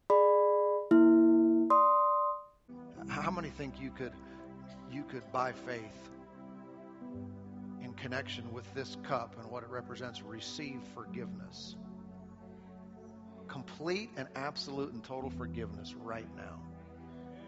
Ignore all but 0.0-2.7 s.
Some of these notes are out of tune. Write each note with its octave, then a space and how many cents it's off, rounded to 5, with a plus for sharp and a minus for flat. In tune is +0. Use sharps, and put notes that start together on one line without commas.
G#4 +0 D5 +30 B5 +10
A#3 +0 E4 +0
D5 +0 C6 +0 D#6 +0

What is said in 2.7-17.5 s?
How many think you could you could by faith in connection with this cup and what it represents receive forgiveness? Complete and absolute and total forgiveness right now.